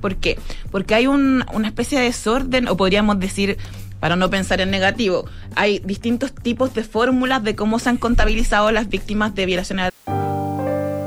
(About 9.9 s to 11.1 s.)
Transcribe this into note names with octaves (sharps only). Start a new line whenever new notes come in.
G2 D3 G3 A#3 G5
C5
D5